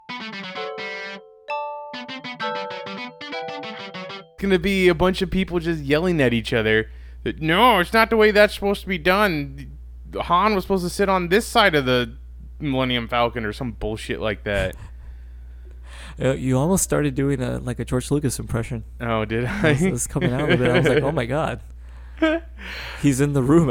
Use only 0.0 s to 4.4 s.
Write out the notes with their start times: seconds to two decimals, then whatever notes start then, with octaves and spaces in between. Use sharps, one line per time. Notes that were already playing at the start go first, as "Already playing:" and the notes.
Already playing: A5
0.10 B3
0.21 A3
0.33 G3
0.44 F#3
0.56 F#3 A4 C5 F#5 C6 E6
0.79 G3
1.48 D5 A5 D6
1.94 B3
2.10 C4
2.25 B3
2.40 A3 B4 D5 A5 E6 G6
2.56 G3
2.71 F#3
2.87 G3
2.98 B3
3.21 D4
3.32 E4 B4 E5 G5
3.49 D4
3.63 A3
3.79 G3
3.95 F#3
4.10 G3